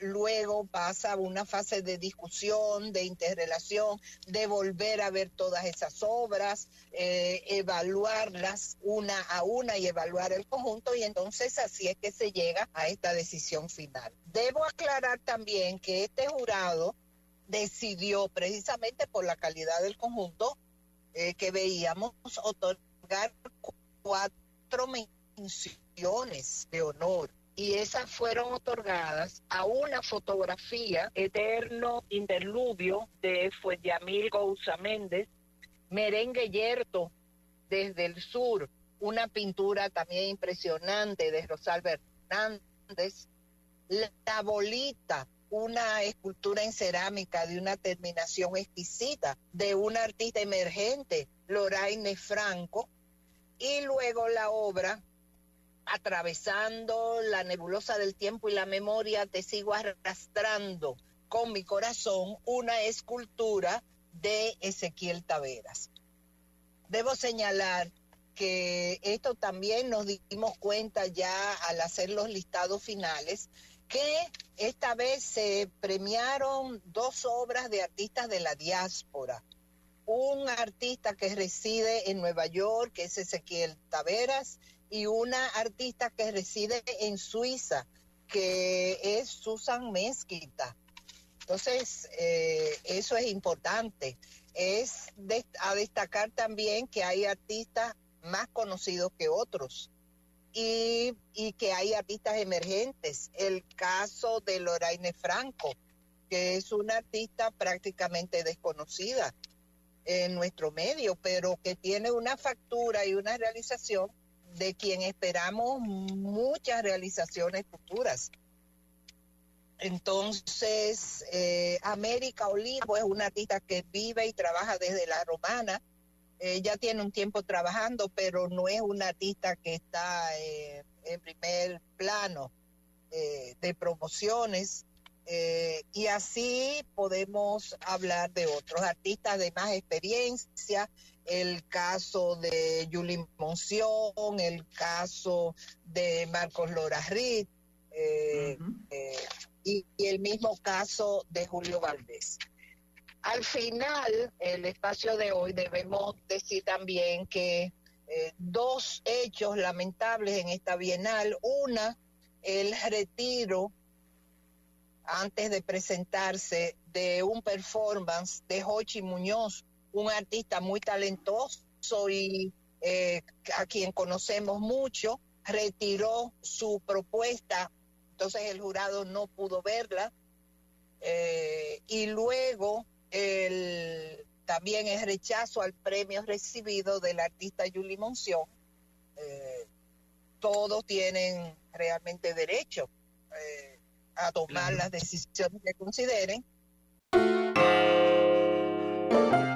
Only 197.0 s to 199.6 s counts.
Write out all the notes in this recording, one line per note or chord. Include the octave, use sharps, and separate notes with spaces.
A3 F4 F#4
G#2 F3 E7
A#3 A4 D5
C3 F5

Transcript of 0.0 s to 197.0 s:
luego pasa una fase de discusión, de interrelación, de volver a ver todas esas obras, eh, evaluarlas una a una y evaluar el conjunto y entonces así es que se llega a esta decisión final. Debo aclarar también que este jurado decidió precisamente por la calidad del conjunto eh, que veíamos otorgar cuatro menciones de honor y esas fueron otorgadas a una fotografía Eterno Interludio de Fueyamil Gouza Méndez, Merengue Yerto desde el sur, una pintura también impresionante de Rosalba Hernández, La Bolita una escultura en cerámica de una terminación exquisita de una artista emergente, Loraine Franco, y luego la obra Atravesando la nebulosa del tiempo y la memoria, te sigo arrastrando con mi corazón, una escultura de Ezequiel Taveras. Debo señalar que esto también nos dimos cuenta ya al hacer los listados finales, que esta vez se premiaron dos obras de artistas de la diáspora. Un artista que reside en Nueva York, que es Ezequiel Taveras, y una artista que reside en Suiza, que es Susan Mezquita. Entonces, eh, eso es importante. Es a destacar también que hay artistas más conocidos que otros y, y que hay artistas emergentes. El caso de Loraine Franco, que es una artista prácticamente desconocida en nuestro medio, pero que tiene una factura y una realización de quien esperamos muchas realizaciones futuras. Entonces, eh, América Olivo es una artista que vive y trabaja desde la romana. Ella tiene un tiempo trabajando, pero no es una artista que está eh, en primer plano eh, de promociones. Y así podemos hablar de otros artistas de más experiencia, el caso de Julie Monción, el caso de Marcos Lora Reed, y, el mismo caso de Julio Valdés. Al final, el espacio de hoy debemos decir también que eh, dos hechos lamentables en esta bienal. Una, el retiro antes de presentarse de un performance de Jochi Muñoz, un artista muy talentoso y eh, a quien conocemos mucho, retiró su propuesta entonces el jurado no pudo verla. Eh, y luego el, también el rechazo al premio recibido del artista Julie Monción. Eh, todos tienen realmente derecho eh, a tomar las decisiones que consideren,